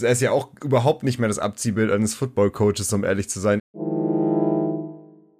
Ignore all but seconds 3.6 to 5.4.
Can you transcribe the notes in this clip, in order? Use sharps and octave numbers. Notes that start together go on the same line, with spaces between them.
D#3 F3 G#3 E4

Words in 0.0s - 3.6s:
Er ist ja auch überhaupt nicht mehr das Abziehbild eines Football-Coaches, um ehrlich zu sein.